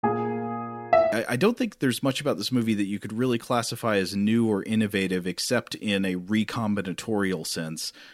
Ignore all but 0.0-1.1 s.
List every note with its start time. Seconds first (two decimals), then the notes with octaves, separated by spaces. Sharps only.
0.03 A#2 A#3 G#4 G#5
0.93 E5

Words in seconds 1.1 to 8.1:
I, I, don't think there's much about this movie that you could really classify as new or innovative, except in a recombinatorial sense.